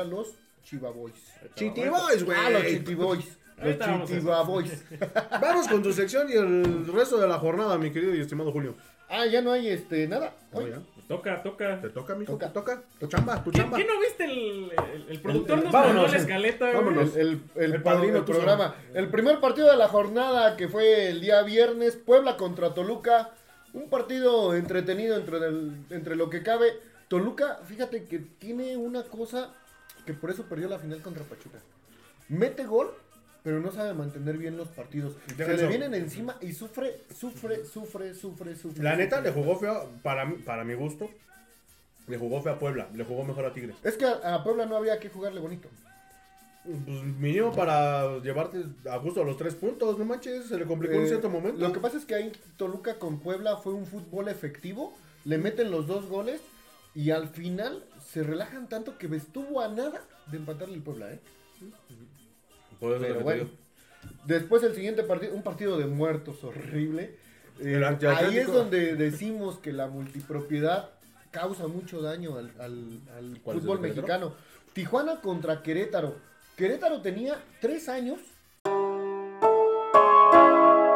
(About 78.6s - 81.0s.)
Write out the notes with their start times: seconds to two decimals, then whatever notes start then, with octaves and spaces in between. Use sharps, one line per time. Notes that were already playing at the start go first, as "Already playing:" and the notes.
78.65 G3
79.42 A4 E5
79.94 G#3 C#5 E5 C6
80.32 C#4 E4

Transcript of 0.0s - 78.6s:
a los Chiva Boys. Chiti Boys, güey. Ah, los Chiti Boys. Los vamos a Chitiva Boys. Vamos con tu sección y el resto de la jornada, mi querido y estimado Julio. Ah, ya no hay este nada. No, Hoy. ya. Toca, toca. Te toca, mijo, Toca. toca. Tu chamba, tu ¿Qué, chamba. qué no viste el, el, el productor? El- nos vámonos, mandó la eh. escaleta, güey. Vámonos. El, el, el El pa- padrino el tú programa. El primer partido de la jornada que fue el día viernes, Puebla contra Toluca. Un partido entretenido entre, entre lo que cabe. Toluca, fíjate que tiene una cosa que por eso perdió la final contra Pachuca. Mete gol, pero no sabe mantener bien los partidos. Deja Se le vienen encima y sufre, sufre, sufre, sufre, sufre. La neta le jugó feo, para, para mi gusto. Le jugó feo a Puebla, le jugó mejor a Tigres. Es que a, a Puebla no había que jugarle bonito. Pues mínimo para llevarte a gusto a los tres puntos, no manches, se le complicó en Eh, cierto momento. Lo que pasa es que ahí Toluca con Puebla fue un fútbol efectivo. Le meten los dos goles y al final se relajan tanto que estuvo a nada de empatarle el Puebla, ¿eh? Pero bueno. Después el siguiente partido, un partido de muertos horrible. Eh, ahí es donde decimos que la multipropiedad causa mucho daño al, al- al ¿Cuál es el fútbol mexicano. Tijuana contra Querétaro. Querétaro tenía tres años